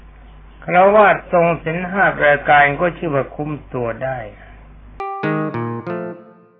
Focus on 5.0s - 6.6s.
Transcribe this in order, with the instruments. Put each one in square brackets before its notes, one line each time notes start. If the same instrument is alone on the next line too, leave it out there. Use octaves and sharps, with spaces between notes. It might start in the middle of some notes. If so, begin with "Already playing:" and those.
Already playing: [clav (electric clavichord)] G4
D#3 G#3
A#2
F3 A3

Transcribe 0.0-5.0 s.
คราวาสทรงสินห้าประการก็ชื่อว่าคุ้มตัวได้